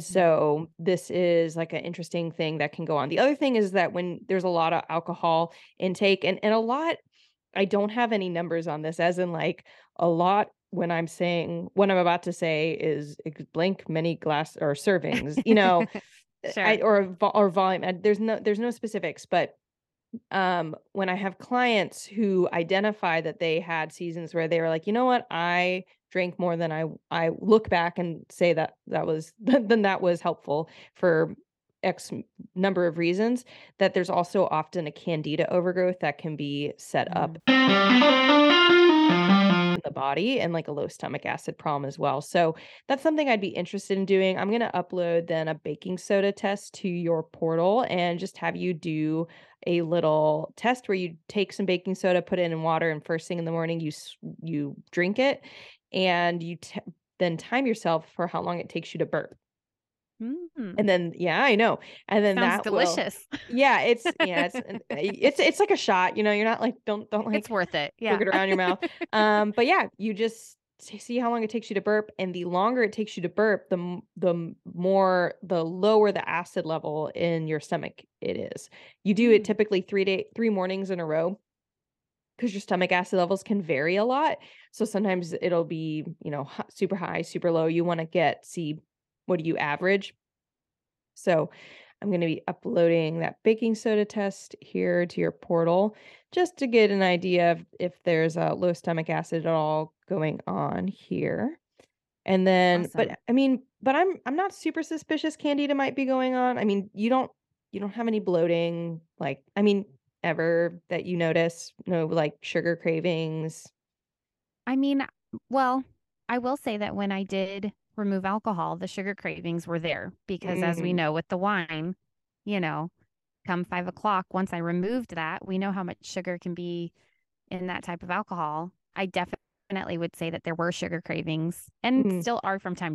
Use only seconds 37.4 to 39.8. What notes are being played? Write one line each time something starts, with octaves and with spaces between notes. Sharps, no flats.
C4
G3
B3
D4
C4
D4
F4
F4
D#4
F3
G3
F3